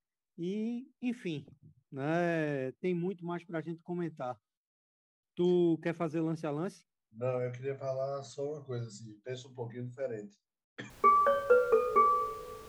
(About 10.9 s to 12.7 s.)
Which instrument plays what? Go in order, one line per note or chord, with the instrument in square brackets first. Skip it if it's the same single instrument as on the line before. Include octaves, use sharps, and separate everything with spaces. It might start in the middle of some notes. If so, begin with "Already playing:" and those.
[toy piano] G#4
C#5
B4
A4
G#4